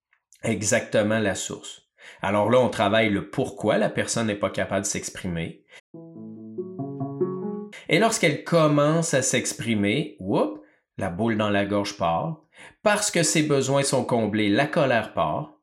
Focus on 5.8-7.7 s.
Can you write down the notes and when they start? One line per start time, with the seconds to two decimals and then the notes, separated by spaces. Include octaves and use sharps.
5.94 E3
6.15 A2
6.36 A2
6.58 F#3
6.79 C#3
7.00 C#3
7.20 F#3
7.42 G#3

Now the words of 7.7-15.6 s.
Et lorsqu'elle commence à s'exprimer, whoop, la boule dans la gorge part. Parce que ses besoins sont comblés, la colère part.